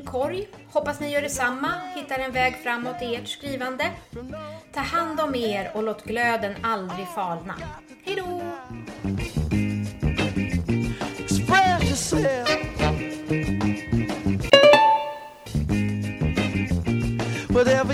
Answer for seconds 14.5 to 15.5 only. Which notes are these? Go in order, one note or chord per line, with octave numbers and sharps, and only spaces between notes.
C#5
D5
A5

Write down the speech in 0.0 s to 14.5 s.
korg. Hoppas ni gör detsamma, hittar en väg framåt i ert skrivande. Ta hand om er och låt glöden aldrig falna. Hej då! Express yourself.